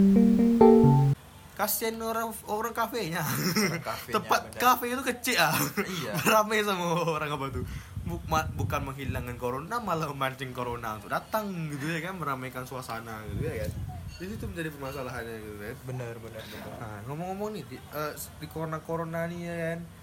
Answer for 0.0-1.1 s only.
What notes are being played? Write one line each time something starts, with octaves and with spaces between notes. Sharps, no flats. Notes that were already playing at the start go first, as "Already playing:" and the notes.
Already playing: G3
A#3
A#3
A#3 G4 A4
C#3